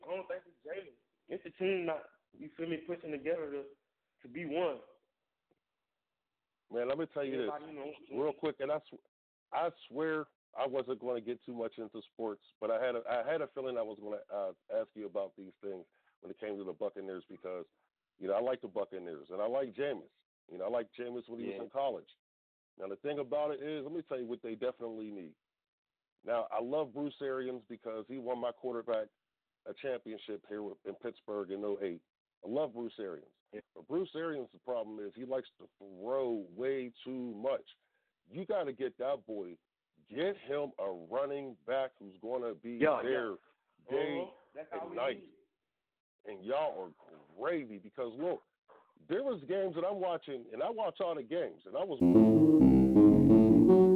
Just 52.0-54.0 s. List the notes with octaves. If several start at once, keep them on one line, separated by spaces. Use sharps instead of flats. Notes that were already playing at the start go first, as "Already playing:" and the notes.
F2
A2
D#3
C2
G#2
F#1
A2
A#1
F#3